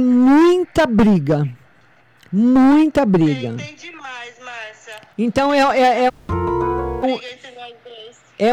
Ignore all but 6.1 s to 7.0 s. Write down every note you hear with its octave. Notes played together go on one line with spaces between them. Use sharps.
F2 F4 A4 A#4
C2 B5
A#3 B4 F#5
C#5